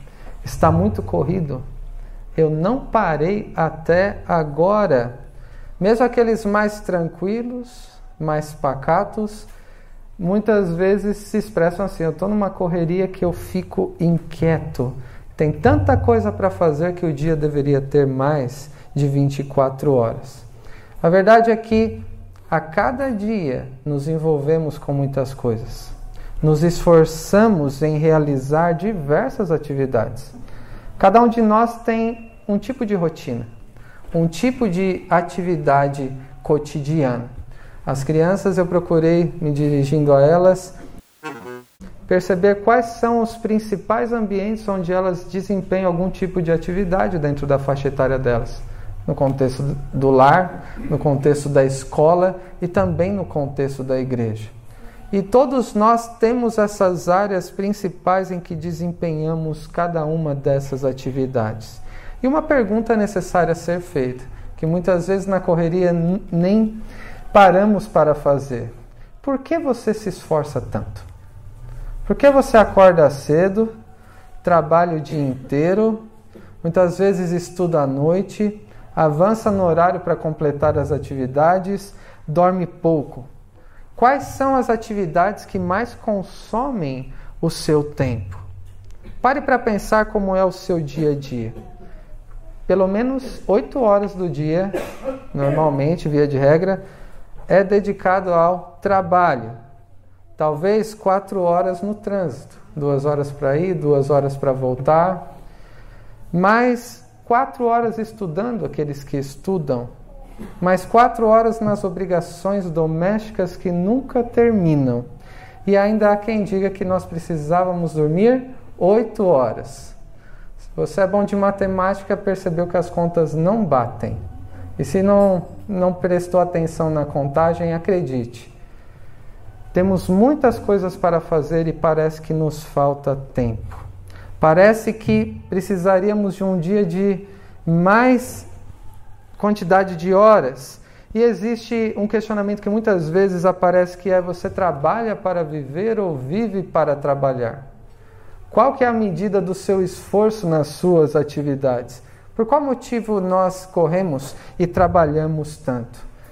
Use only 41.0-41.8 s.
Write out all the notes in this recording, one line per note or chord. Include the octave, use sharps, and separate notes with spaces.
D#3
C#3
A#2
F#2
B2